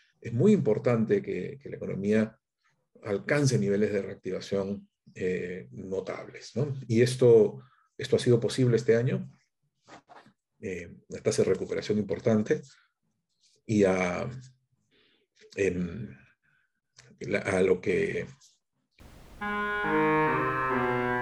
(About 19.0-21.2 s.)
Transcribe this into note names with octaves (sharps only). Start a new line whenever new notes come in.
G#3
D#3
C3
B2